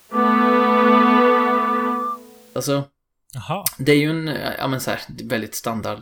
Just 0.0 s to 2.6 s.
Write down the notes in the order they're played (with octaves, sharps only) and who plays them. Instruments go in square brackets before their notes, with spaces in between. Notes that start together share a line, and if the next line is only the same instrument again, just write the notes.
[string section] A3 B3 [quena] D6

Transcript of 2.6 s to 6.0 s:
Alltså Jaha. det är ju en, eh, ja men så här, väldigt standard.